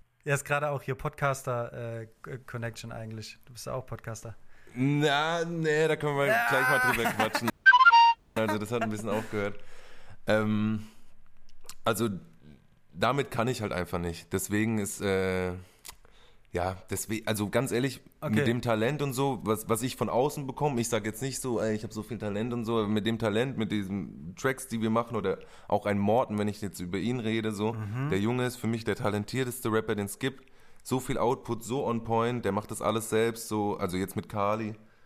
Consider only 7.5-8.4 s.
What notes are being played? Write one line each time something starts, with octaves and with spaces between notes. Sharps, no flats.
G6
B5
C6
F6
A#5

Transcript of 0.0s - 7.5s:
Ja, ist gerade auch hier Podcaster-Connection eigentlich. Du bist ja auch Podcaster. na, nee, da können wir gleich mal drüber quatschen.